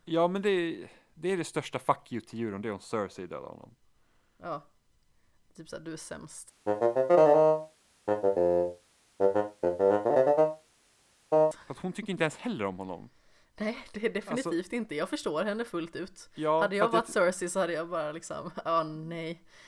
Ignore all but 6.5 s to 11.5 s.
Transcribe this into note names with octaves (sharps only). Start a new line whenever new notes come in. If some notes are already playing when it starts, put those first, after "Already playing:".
G#2
A#2
C3
F3
D#3
D3
D#3
G#2
G2
F2
G2
G#2
F2
G2
G#2
A#2
D3
C3
D3
D#3
D#3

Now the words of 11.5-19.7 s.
För att hon tycker inte ens heller om honom Nej, det är definitivt inte. Jag förstår henne fullt ut. Ja, hade jag varit att Cersei så hade jag bara liksom, ja nej.